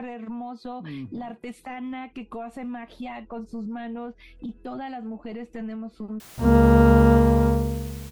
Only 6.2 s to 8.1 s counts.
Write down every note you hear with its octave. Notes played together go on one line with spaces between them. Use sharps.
C#2 A#3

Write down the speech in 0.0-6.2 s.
hermoso, la artesana que hace magia con sus manos y todas las mujeres tenemos un